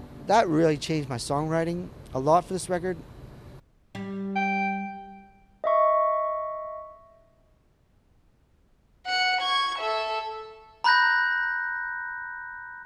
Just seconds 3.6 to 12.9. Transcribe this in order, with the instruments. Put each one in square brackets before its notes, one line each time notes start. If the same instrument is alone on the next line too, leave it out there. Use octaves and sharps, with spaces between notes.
[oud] G3
[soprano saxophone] G5
[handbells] D#5 E5 C#6
[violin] F#5 C#7
C#6 G#6
A4 E5
[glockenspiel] A#5 B5 F#6 G6 A#6